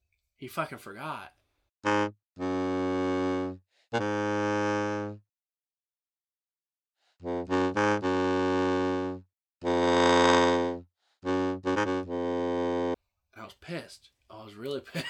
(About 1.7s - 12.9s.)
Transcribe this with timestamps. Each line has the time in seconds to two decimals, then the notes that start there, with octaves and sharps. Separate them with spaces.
1.85 G#2
2.39 F#2
3.93 A#2
3.99 G#2
7.22 F2
7.49 F#2
7.76 G#2
8.03 F#2
9.64 F2
11.25 F#2
11.65 F#2
11.76 G#2
11.85 F#2
12.06 F2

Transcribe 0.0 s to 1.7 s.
He fucking forgot.